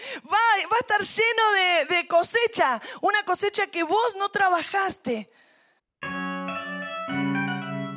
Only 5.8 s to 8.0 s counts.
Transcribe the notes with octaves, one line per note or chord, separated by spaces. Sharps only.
F#3 C#4 C#5
E5
D5
E5
C#3 G3 C#4 F#5
G5
F#5
E5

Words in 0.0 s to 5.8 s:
Va, va a estar lleno de, de cosecha, una cosecha que vos no trabajaste.